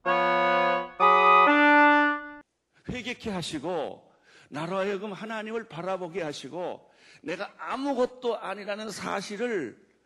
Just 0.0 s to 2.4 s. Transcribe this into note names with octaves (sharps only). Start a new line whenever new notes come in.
F3 B3 C#5
F#3 G#4 B5 D6 D#6
D4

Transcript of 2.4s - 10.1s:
회개케 하시고 나로 하여금 하나님을 바라보게 하시고 내가 아무것도 아니라는 사실을